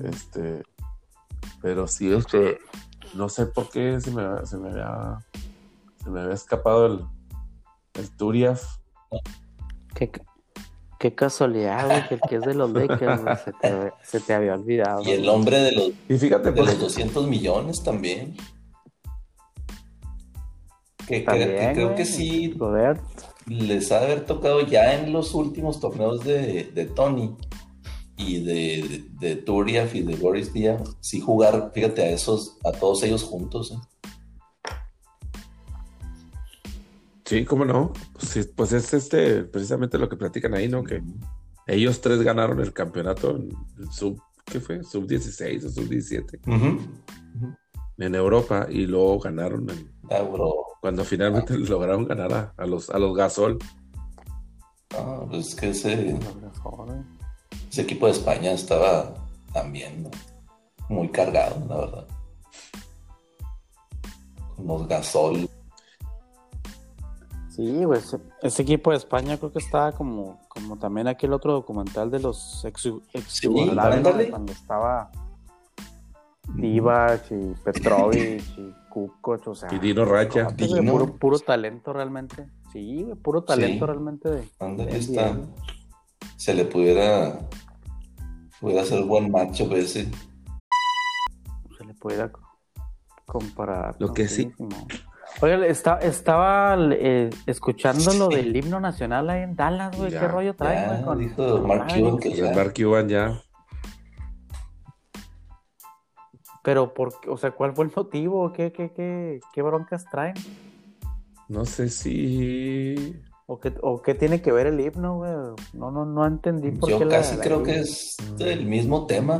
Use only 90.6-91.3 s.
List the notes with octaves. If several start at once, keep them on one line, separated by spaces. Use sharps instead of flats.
B5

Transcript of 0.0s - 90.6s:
Este, pero sí, este, no sé por qué se me, se me había, se me había escapado el, el Turiaf. Qué, qué casualidad, güey, que el que es de los Lakers, güey, se te, se te había olvidado. y el hombre de los Y fíjate, de pues, los 200 millones también. Que, También, que creo que sí Joder, les ha de haber tocado ya en los últimos torneos de, de Tony y de, de, de Turiaf y de Boris Díaz, sí jugar, fíjate, a esos, a todos ellos juntos. ¿eh? sí, cómo no. Pues, sí, pues es este, precisamente lo que platican ahí, ¿no? Que ellos tres ganaron el campeonato en el sub, ¿qué fue? Sub 16 o sub 17 Ujú. en Europa y luego ganaron en- bro. Cuando finalmente lograron ganar a, a los a los Gasol. Ah, pues es que ese, ese equipo de España estaba también ¿no? muy cargado, la verdad. Con los Gasol. Sí, güey, ese, equipo de España creo que estaba como, como también aquel otro documental de los ex, ex Sí, cuando estaba Divac y Petrovic y O sea, Y Dino Racha. Dino. puro, puro talento realmente. Sí, güey, puro talento Sí. realmente de, Ándale, de está. NBA. Se le pudiera, pudiera hacer buen macho ese.